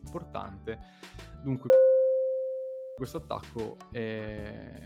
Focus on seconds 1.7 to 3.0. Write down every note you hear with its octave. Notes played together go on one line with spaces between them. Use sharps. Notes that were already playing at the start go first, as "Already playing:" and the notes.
Already playing: C5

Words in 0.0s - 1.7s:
importante. Dunque